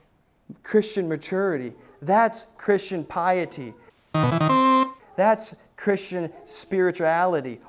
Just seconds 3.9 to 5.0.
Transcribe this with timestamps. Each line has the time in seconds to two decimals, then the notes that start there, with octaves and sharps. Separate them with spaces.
4.14 D#3
4.23 B2
4.32 E3
4.40 D#3
4.49 C4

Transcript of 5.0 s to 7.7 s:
That's Christian spirituality.